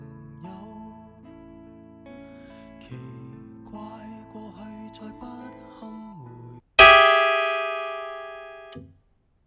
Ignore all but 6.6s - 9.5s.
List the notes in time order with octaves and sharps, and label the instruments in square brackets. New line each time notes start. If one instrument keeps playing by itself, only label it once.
[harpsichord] G4 G#4 E5 G#5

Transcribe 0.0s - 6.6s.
友，奇怪过去再不堪回